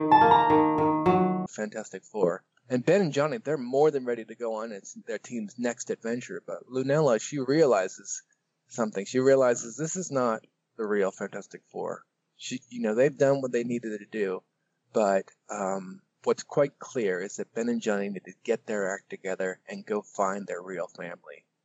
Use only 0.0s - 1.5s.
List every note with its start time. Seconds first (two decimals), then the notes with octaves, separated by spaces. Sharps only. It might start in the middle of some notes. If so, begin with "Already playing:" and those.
Already playing: D#3
0.11 A5
0.21 A#3
0.31 A#5
0.50 D#3
0.78 D#3
1.06 F#3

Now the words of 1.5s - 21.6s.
Fantastic Four. And Ben and Johnny, they're more than ready to go on its their team's next adventure. But Lunella, she realizes something. She realizes this is not the real Fantastic Four. she, you know, they've done what they needed to do, but um, what's quite clear is that Ben and Johnny need to get their act together and go find their real family.